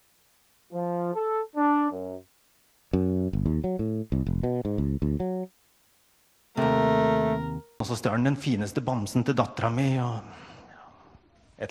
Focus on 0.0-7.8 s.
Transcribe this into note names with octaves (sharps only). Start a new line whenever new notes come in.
F3
A4
D4
F#2
F#2
G1
D#2
F#3
A2
C2
F1
B2
G#2
C#2
D2
F#3
D#2 C3 A3 A#4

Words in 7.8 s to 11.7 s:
og så stjal han den fineste bamsen til dattera mi. Og et